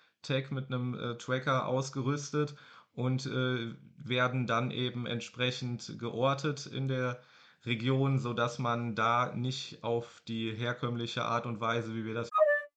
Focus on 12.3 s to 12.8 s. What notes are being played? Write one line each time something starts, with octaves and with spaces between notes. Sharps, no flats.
D#6
D#5
D5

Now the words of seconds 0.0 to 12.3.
Tag mit einem äh, Tracker ausgerüstet und äh, werden dann eben entsprechend geortet in der Region, so dass man da nicht auf die herkömmliche Art und Weise, wie wir das